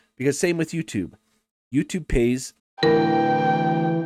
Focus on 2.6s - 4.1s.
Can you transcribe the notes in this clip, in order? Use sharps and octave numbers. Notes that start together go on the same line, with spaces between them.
A2 D3 E3 A#4 G5